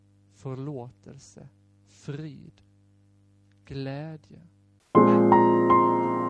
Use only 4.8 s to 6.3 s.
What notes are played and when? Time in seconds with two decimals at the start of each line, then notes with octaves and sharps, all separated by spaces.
4.95 A#2 F3 G#3 C4 C6
5.32 A#5
5.70 C6